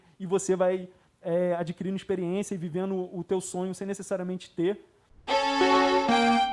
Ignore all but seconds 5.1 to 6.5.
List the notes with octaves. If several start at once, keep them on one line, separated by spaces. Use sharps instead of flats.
C#4 A4
F#4
A#3 G5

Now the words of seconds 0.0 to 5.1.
e você vai é, adquirindo experiência e vivendo o teu sonho sem necessariamente ter